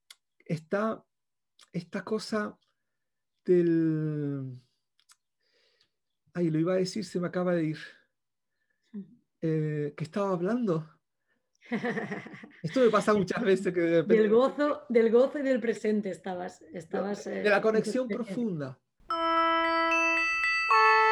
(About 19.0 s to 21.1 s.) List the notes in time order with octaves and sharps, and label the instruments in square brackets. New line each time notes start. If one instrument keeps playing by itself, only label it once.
[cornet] E4 [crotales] E6
[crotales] E6
B6
E7
B6
B6
[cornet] A4 [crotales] C#6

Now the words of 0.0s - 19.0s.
está esta cosa del... Ay, lo iba a decir, se me acaba de ir. Eh, que estaba hablando. Esto me pasa muchas veces. Que de repente... del, gozo, del gozo y del presente estabas. estabas de la conexión eh, profunda.